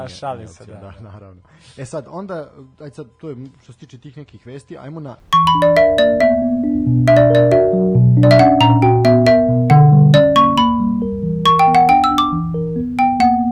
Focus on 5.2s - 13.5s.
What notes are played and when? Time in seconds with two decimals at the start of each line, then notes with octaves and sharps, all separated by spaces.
5.33 E3 C#6
5.47 B5
5.55 D4
5.62 D5
5.77 A#4 E5
5.98 A#3 D5
6.20 B3 E5
6.42 B3
6.64 D4
6.87 B2
7.08 D4 E5
7.17 D5
7.30 A#4 D5
7.52 F#4 E5
7.73 F#3
7.95 B2
8.17 D4
8.23 D5
8.31 E5
8.39 C#4 F#5
8.61 A#2 A#5
8.82 F#4 G5
9.05 B3 E5
9.26 A#4 E5
9.49 B2
9.70 D3 F#5
9.92 G3
10.14 C#4 D5
10.36 A#3 C#6
10.57 A#3 B5
10.80 G3
11.02 A#4
11.23 E3
11.45 A#4 C#6
11.59 G5
11.67 B3
11.75 F#5
11.89 D4 G5
12.04 E6
12.11 D4
12.18 D6
12.33 E3
12.54 A#4
12.76 B3
12.99 B3 G5
13.20 A#3 F#5